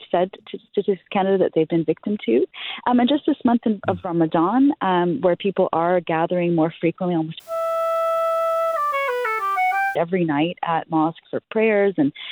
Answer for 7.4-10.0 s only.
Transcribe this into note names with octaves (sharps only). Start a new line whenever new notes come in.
E5
E5
D5
C#5
B4
A4
G4
F#5
G5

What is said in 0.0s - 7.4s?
said to Statistics Canada that they've been victim to. Um, and just this month of Ramadan, um, where people are gathering more frequently, almost